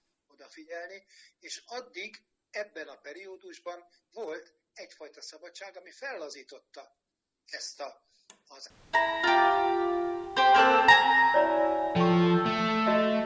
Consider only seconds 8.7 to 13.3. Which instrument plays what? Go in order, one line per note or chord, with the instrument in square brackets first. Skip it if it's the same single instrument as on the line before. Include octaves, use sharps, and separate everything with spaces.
[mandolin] E4 A#5
F4 G4
G4 C5
A#3 C4 A4 F#6
G#5 A#5
[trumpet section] E4 F#4 G#5 [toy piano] C#5 D5 A#5
[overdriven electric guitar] F3 [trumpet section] A4 [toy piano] G5 C#6
[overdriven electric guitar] A3
[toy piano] F#4 D#5 E5